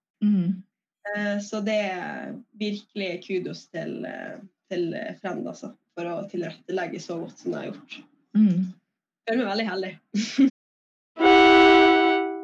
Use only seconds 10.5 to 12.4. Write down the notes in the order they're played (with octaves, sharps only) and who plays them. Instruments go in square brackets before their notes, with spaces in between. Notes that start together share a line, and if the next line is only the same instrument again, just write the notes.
[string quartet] E4 G4 F#5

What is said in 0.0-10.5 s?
Mm. Eh, så det er virkelig kudos til, eh, til Frend altså, for å tilrettelegge så godt som de har gjort. Mm. Føler meg veldig heldig.